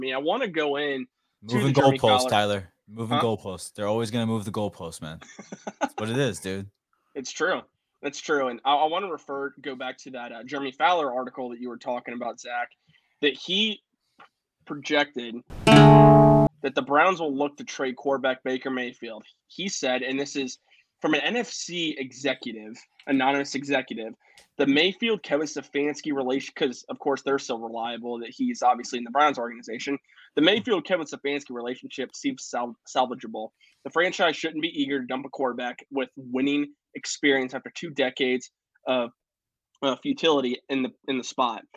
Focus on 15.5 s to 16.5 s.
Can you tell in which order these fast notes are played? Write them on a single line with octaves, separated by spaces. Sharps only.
A3 D3 G#3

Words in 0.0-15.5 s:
me. I want to go in Moving goalposts, Tyler. Moving Huh? goalposts. They're always gonna move the goalposts, man. That's what it is, dude. It's true. That's true. And I, I want to refer, go back to that uh, Jeremy Fowler article that you were talking about, Zach, that he projected